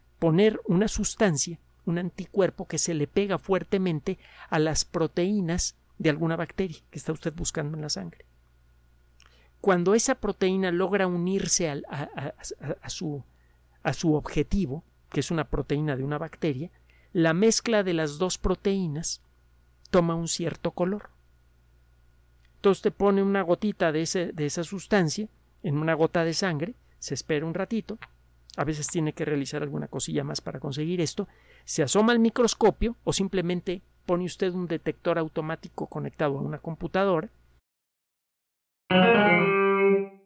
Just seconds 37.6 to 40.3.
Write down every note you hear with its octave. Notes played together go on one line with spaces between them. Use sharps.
F#3
A#3
G#3
F3
G3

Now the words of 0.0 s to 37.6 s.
poner una sustancia, un anticuerpo que se le pega fuertemente a las proteínas de alguna bacteria que está usted buscando en la sangre. Cuando esa proteína logra unirse a, su, a su objetivo, que es una proteína de una bacteria, la mezcla de las dos proteínas toma un cierto color. Entonces te pone una gotita de, ese, de esa sustancia en una gota de sangre, se espera un ratito, a veces tiene que realizar alguna cosilla más para conseguir esto, se asoma al microscopio o simplemente pone usted un detector automático conectado a una computadora